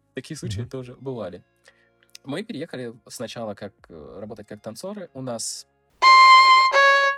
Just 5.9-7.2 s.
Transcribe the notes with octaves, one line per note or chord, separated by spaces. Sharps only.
C6
C#5